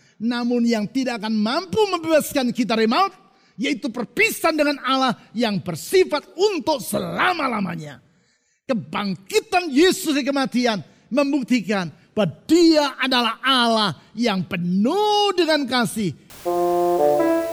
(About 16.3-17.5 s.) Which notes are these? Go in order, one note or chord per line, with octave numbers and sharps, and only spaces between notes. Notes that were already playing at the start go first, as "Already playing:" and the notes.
F3
D3
E4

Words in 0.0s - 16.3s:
namun yang tidak akan mampu membebaskan kita dari maut, yaitu perpisahan dengan Allah yang bersifat untuk selama-lamanya. Kebangkitan Yesus dari kematian membuktikan bahwa dia adalah Allah yang penuh dengan kasih,